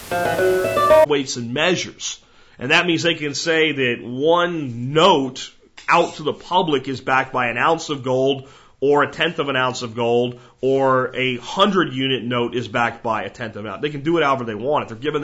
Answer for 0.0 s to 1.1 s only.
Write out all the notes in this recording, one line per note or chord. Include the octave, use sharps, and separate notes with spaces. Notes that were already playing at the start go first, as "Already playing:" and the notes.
F3
E3
F#3
E5
D5
D#4